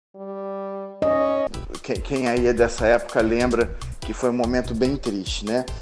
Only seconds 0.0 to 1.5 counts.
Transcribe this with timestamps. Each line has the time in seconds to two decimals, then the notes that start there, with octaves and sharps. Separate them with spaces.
0.15 G3
1.02 C#4 D#5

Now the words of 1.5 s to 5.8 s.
quem, quem aí é dessa época lembra que foi um momento bem triste, né?